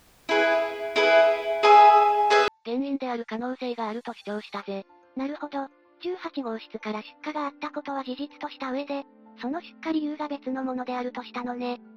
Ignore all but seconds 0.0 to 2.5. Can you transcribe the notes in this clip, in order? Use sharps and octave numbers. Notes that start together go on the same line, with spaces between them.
E4 G#4 B4
E4 G#4 B4
G#4 B4 E5 G#5
G#4 B4 E5 G#5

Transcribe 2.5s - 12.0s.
原因である可能性があると主張したぜ。なるほど。18号室から出火があったことは事実とした上で、その出火理由が別のものであるとしたのね。